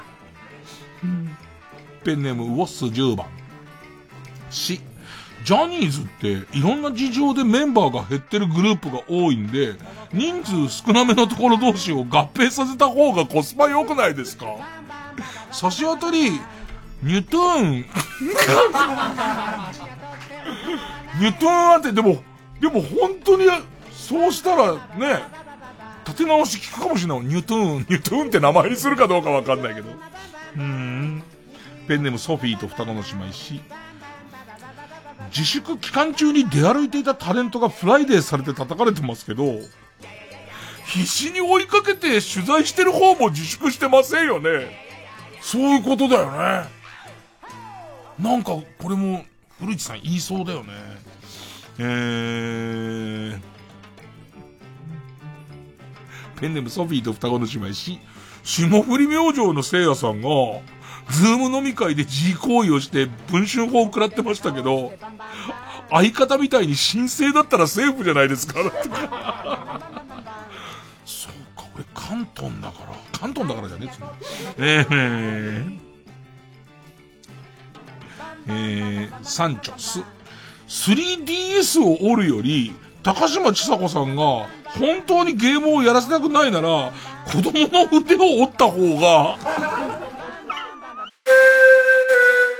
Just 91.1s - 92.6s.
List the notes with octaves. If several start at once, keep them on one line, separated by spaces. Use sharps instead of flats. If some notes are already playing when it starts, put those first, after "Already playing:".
C5
C5
B4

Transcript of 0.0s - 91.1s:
ペンネームウォッス10番。し。ジャニーズっていろんな事情でメンバーが減ってるグループが多いんで、人数少なめのところ同士を合併させた方がコスパ良くないですか？差し当たり、ニュトゥーン。ニュトゥーンあって、でも、でも本当に、そうしたらね、立て直し効くかもしれない。ニュトゥーン、ニュトゥーンって名前にするかどうかわかんないけど。うん。ペンネームソフィーと双子の姉妹し、自粛期間中に出歩いていたタレントがフライデーされて叩かれてますけど、必死に追いかけて取材してる方も自粛してませんよね。そういうことだよね。なんか、これも、古市さん言いそうだよね。えー、ペンネームソフィーと双子の姉妹し、霜降り明星のせいやさんが、ズーム飲み会で自慰行為をして文春砲を食らってましたけど、相方みたいに申請だったらセーフじゃないですか。そうか、俺関東だから。関東だからじゃねええー、えー、サンチョス。3DS を折るより、高島ちさ子さんが、本当にゲームをやらせたくないなら、子供の腕を折った方が、